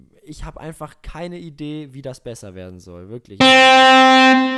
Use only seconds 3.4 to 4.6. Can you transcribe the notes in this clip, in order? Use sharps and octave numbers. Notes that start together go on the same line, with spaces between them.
C4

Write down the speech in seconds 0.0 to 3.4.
ich habe einfach keine Idee, wie das besser werden soll. Wirklich.